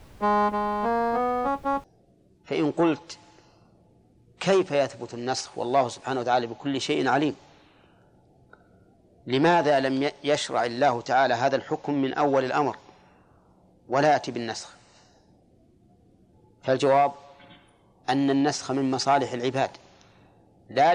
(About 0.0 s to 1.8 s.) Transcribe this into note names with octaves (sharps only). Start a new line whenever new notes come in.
G#3
G#3
A#3
B3
C#4
C#4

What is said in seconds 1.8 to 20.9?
فإن قلت كيف يثبت النسخ؟ والله سبحانه وتعالى بكل شيء عليم. لماذا لم يشرع الله تعالى هذا الحكم من أول الأمر ولا يأتي بالنسخ؟ فالجواب أن النسخ من مصالح العباد. لا